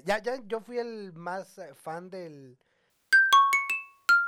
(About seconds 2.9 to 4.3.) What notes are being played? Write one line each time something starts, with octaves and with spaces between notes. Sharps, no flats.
G6
C#6
C#7
E7
F6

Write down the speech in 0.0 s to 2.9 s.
Ya, ya yo fui el más eh, fan del,